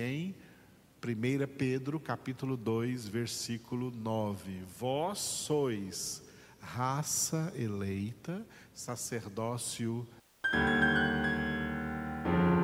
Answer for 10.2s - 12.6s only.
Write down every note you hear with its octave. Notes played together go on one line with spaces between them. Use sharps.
G6
D#2 D3 G3 G#6
G#6
G6
F#6
G#6
G1 F2 C#3 F3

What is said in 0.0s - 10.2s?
em 1 Pedro capítulo 2, versículo 9. Vós sois raça eleita, sacerdócio